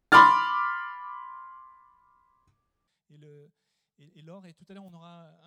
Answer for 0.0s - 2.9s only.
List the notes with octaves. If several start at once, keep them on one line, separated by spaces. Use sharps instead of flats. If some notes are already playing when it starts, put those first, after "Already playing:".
B5 C6 D6 F6 A6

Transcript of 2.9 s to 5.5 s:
et, le et, l'or. Et tout à l'heure, on aura